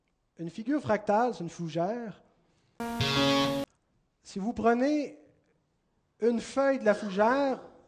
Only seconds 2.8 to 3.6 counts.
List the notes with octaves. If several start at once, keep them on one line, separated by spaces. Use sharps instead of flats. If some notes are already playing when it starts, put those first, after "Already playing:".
Already playing: A#3
C#3
C#4